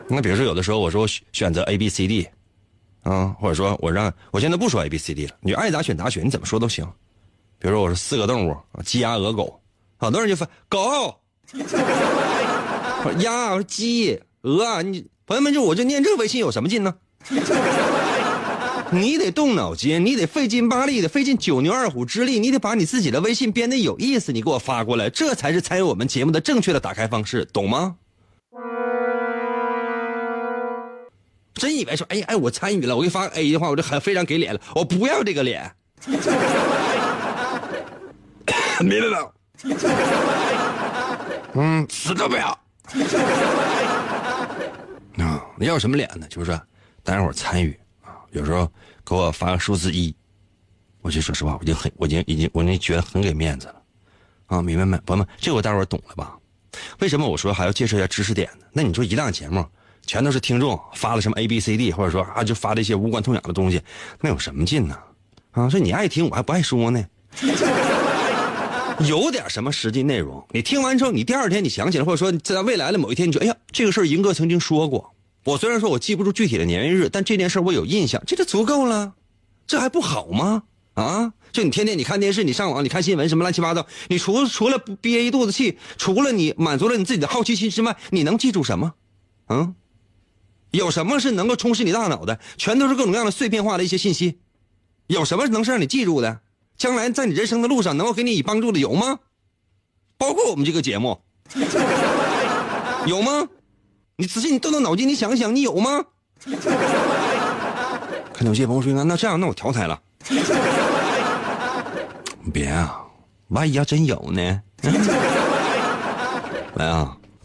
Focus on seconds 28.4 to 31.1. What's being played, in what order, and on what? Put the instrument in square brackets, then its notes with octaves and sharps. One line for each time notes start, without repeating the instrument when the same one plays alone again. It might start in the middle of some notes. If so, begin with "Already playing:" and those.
[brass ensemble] A#3 B3 B4